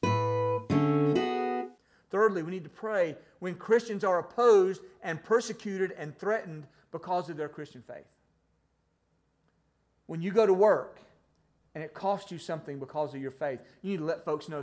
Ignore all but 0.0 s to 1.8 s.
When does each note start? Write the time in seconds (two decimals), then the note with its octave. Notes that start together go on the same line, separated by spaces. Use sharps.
0.03 A2 B4
0.70 D3 A3 C#4
1.15 B3 F#4 G#4